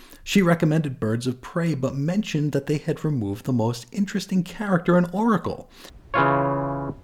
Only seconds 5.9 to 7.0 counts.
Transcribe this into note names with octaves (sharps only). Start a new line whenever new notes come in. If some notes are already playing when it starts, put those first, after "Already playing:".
C#3 E3 F4 C#5